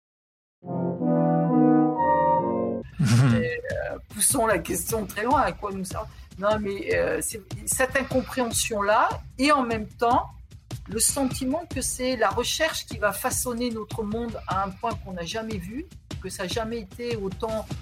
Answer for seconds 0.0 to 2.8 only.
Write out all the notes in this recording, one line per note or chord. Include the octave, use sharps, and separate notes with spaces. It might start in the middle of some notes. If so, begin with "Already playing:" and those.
G1 C3 F3
E3 B3 D4
D#3 B3
E2 D3 C5 D5 A#5
F#1 A#2 C#3 C5